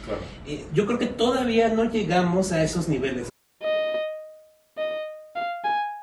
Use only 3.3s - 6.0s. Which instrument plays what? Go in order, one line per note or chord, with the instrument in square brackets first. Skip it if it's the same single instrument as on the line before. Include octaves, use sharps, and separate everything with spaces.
[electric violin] D#5
D#5
F5
G#5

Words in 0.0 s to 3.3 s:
Claro. Eh, yo creo que todavía no llegamos a esos niveles.